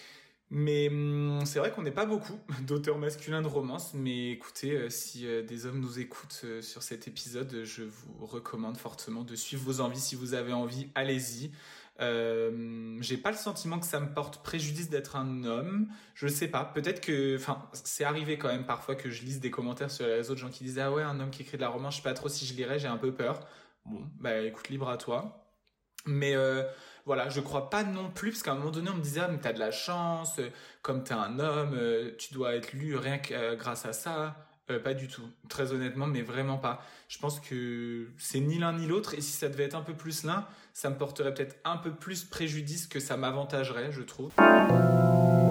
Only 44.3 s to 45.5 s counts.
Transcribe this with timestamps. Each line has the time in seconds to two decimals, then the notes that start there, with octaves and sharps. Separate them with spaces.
44.38 G3 A3 C#4 D#4 F4
44.70 B2 E3 F3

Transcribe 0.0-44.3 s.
Mais hum, c'est vrai qu'on n'est pas beaucoup d'auteurs masculins de romance, mais écoutez, euh, si euh, des hommes nous écoutent euh, sur cet épisode, je vous recommande fortement de suivre vos envies. Si vous avez envie, allez-y. Euh, j'ai pas le sentiment que ça me porte préjudice d'être un homme. Je sais pas. Peut-être que, enfin, c'est arrivé quand même parfois que je lise des commentaires sur les réseaux de gens qui disaient ah ouais un homme qui écrit de la romance, je sais pas trop si je lirais, j'ai un peu peur. Bon, bah écoute, libre à toi. Mais euh, voilà, je crois pas non plus, parce qu'à un moment donné, on me disait, ah, mais t'as de la chance, euh, comme t'es un homme, euh, tu dois être lu rien que grâce à ça. Pas du tout, très honnêtement, mais vraiment pas. Je pense que c'est ni l'un ni l'autre, et si ça devait être un peu plus l'un, ça me porterait peut-être un peu plus préjudice que ça m'avantagerait, je trouve,